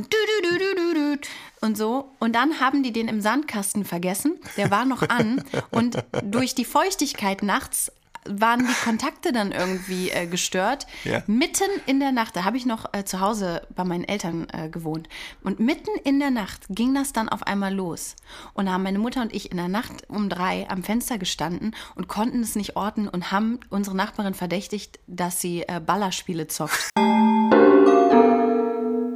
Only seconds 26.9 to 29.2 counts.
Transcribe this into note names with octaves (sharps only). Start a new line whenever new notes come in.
A3 A5 A#5 C7
C#4 D4 F#4 G4 A#4 C5
F5 D6
B3 A4 A#4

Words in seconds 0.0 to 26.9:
Du, du, du. Und so. Und dann haben die den im Sandkasten vergessen. Der war noch an. Und durch die Feuchtigkeit nachts waren die Kontakte dann irgendwie äh, gestört. Ja. Mitten in der Nacht, da habe ich noch äh, zu Hause bei meinen Eltern äh, gewohnt. Und mitten in der Nacht ging das dann auf einmal los. Und da haben meine Mutter und ich in der Nacht um drei am Fenster gestanden und konnten es nicht orten und haben unsere Nachbarin verdächtigt, dass sie äh, Ballerspiele zockt.